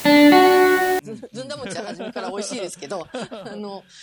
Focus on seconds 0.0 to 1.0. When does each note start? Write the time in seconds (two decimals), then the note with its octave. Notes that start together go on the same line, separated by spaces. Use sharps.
0.05 D4
0.32 F#4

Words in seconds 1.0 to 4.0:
ずずんだ餅は初めから美味しいですけど、 あの、